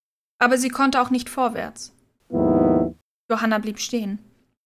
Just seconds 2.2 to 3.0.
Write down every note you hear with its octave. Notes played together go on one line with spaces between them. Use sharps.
D#2 G#2 D#3 F3 B3 E4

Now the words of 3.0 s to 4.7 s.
Johanna blieb stehen,